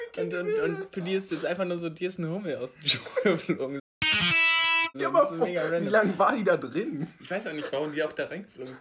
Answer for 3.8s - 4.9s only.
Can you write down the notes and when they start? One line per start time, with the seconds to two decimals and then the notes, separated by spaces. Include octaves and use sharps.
4.02 D#4
4.12 G#3
4.21 F3
4.31 E4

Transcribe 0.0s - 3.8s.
und, und, und für die ist jetzt einfach nur so, dir ist eine Hummel aus dem Schuh geflogen.